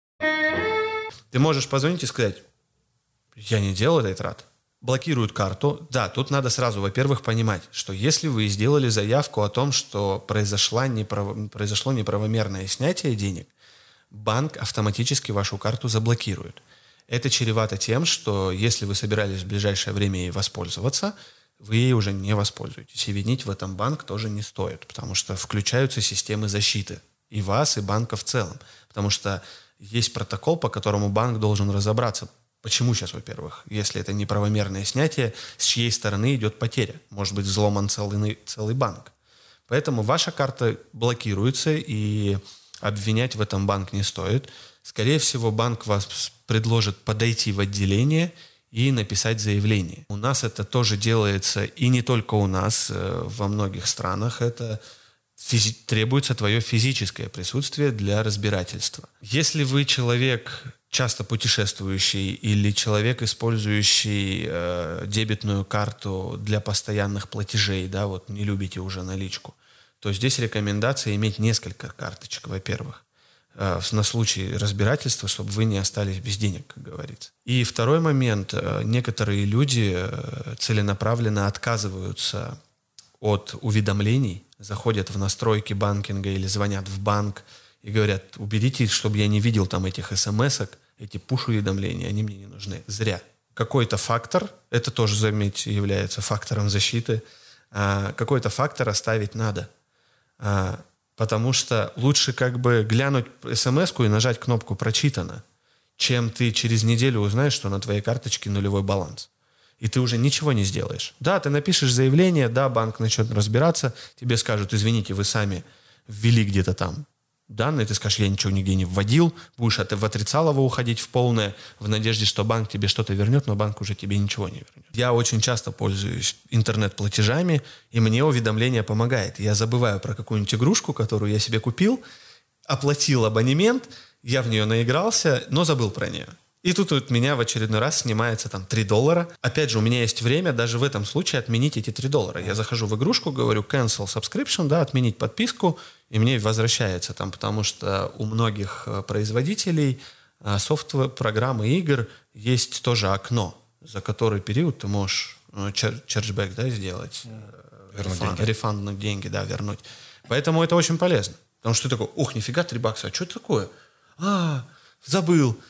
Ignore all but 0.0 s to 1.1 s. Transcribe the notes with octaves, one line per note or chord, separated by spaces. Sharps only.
D#4
A4